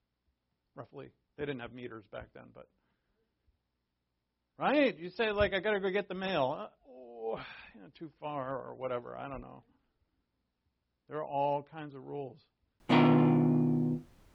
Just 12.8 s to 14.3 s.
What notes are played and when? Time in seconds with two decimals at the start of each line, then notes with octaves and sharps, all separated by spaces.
12.89 B2 D#3 B3 D4 F4 A#4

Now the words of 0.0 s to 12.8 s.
roughly. They didn't have meters back then, but. Right? You say, like, I got to go get the mail. Uh, oh, you know, too far or whatever. I don't know. There are all kinds of rules.